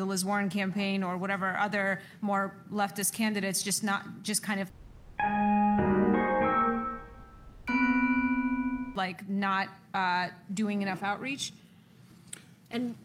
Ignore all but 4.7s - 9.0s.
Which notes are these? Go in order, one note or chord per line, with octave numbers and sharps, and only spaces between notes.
G#3 G#5
G3 G#3 A#3 D#4 F#4
D#4 G#4 C5 C#6
A#3 G5 C#6 E6
B3 C4 B5 F#6 D7